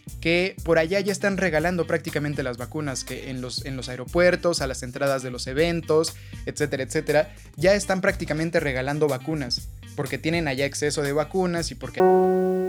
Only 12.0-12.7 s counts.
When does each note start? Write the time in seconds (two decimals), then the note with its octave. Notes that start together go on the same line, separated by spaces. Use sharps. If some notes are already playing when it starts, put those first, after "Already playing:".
Already playing: F#3 F#4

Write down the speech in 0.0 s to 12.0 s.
que por allá ya están regalando prácticamente las vacunas, que en los, en los aeropuertos, a las entradas de los eventos, etcétera, etcétera, ya están prácticamente regalando vacunas, porque tienen allá exceso de vacunas y porque